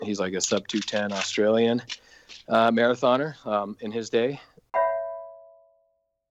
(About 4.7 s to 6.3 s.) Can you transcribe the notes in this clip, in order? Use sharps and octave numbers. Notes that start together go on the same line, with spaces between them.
C#5 E5 F#5 B5